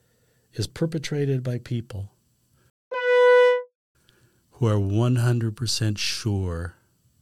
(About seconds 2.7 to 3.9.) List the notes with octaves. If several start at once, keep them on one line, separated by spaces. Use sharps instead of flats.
B4